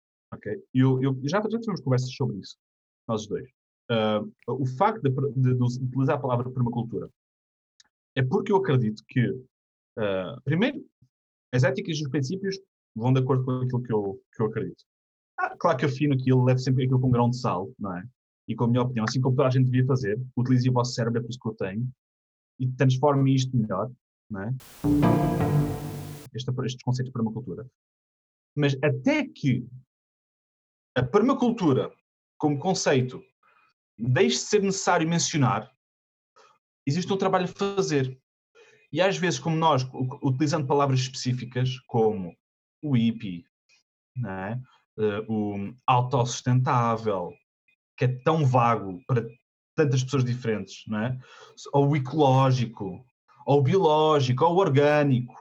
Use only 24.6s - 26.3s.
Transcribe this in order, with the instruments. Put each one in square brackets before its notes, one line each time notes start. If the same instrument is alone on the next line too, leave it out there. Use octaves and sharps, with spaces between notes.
[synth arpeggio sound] A#1 [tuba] D3
[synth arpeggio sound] A#2 F3 A#3 E4
G1
G2 D3
G1